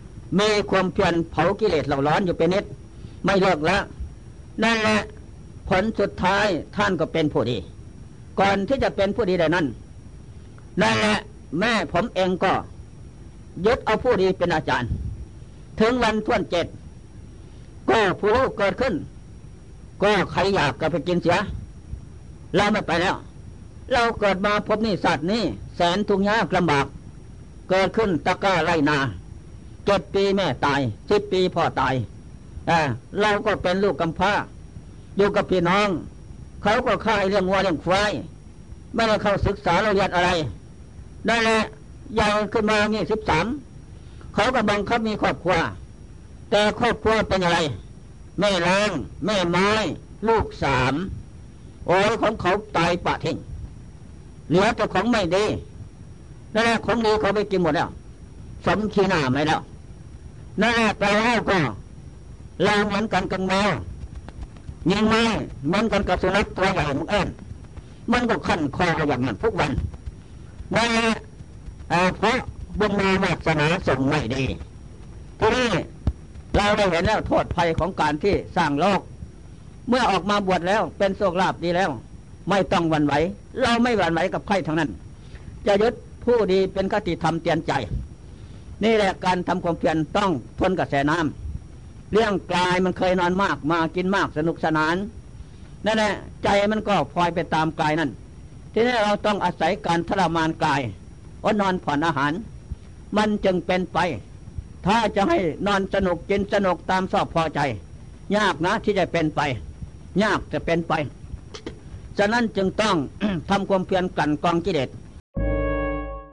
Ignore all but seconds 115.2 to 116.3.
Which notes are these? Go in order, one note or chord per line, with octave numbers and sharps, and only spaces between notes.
G#1 D3 D#3 C#5